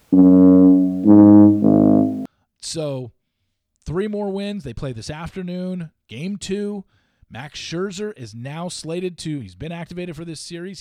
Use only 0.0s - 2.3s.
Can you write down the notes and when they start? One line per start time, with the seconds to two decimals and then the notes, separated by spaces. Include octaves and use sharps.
0.13 F#2
1.05 G#2
1.62 G#1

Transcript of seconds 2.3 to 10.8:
So, three more wins. They play this afternoon. Game two. Max Scherzer is now slated to, he's been activated for this series.